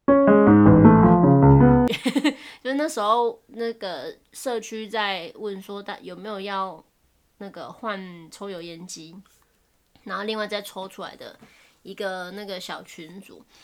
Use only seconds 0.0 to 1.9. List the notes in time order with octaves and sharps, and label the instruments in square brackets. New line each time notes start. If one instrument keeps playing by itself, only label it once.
[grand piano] C#4
G#3
G#2
A1
A3
F3
C#3
C#2
B3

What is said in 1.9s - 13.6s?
出就是那时候那个社区在问说，大有没有要那个换抽油烟机。然后另外再抽出来的一个那个小群组，